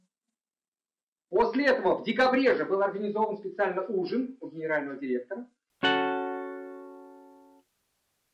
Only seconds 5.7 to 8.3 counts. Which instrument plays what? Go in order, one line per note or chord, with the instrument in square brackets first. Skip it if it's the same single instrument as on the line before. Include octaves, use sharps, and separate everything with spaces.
[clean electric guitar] C#4 F#4 A4 F#5